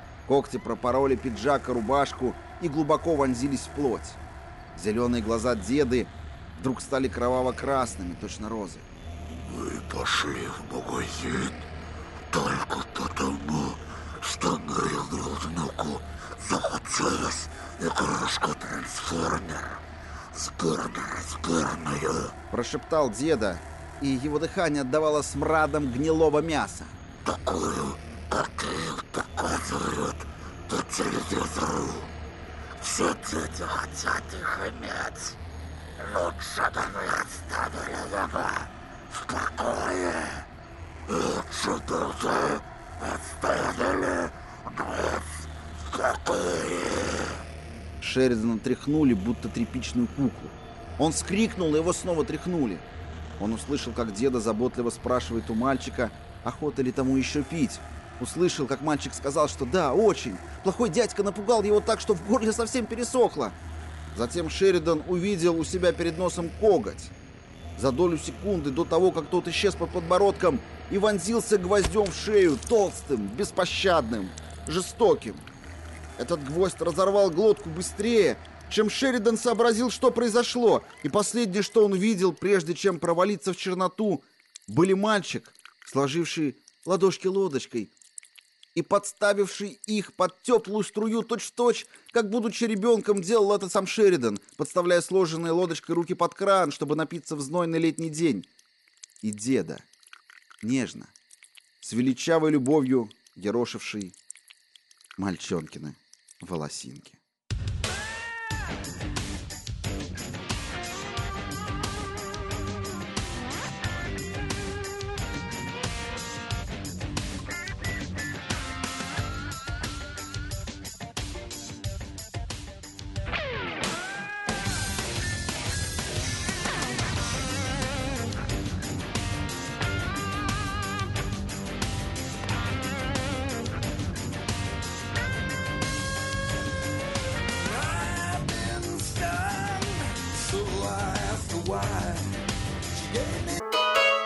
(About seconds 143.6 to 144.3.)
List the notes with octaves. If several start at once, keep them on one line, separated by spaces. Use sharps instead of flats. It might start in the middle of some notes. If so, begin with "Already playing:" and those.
Already playing: A3 G#4
B4 D#5
C#5 E5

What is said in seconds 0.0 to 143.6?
Когти пропороли пиджак и рубашку и глубоко вонзились в плоть. Зеленые глаза деды вдруг стали кроваво-красными, точно розы. Вы пошли в магазин только потому, что моему внуку захотелось игрушку-трансформер. Сборно-разборную. Прошептал деда, и его дыхание отдавало смрадом гнилого мяса. Такую, Все дети хотят их иметь. Лучше бы мы оставили его в покое. Лучше бы вы оставили нас в покое. Шеридана тряхнули, будто тряпичную куклу. Он вскрикнул, и его снова тряхнули. Он услышал, как деда заботливо спрашивает у мальчика, охота ли тому еще пить. Услышал, как мальчик сказал, что да, очень. Плохой дядька напугал его так, что в горле совсем пересохло. Затем Шеридан увидел у себя перед носом коготь. За долю секунды до того, как тот исчез под подбородком и вонзился гвоздем в шею, толстым, беспощадным, жестоким. Этот гвоздь разорвал глотку быстрее, чем Шеридан сообразил, что произошло, и последнее, что он видел, прежде чем провалиться в черноту, были мальчик, сложивший ладошки лодочкой, и подставивший их под теплую струю точь-в-точь, как будучи ребенком делал это сам Шеридан, подставляя сложенные лодочкой руки под кран, чтобы напиться в знойный летний день. И деда, нежно, с величавой любовью ерошивший мальчонкины волосинки.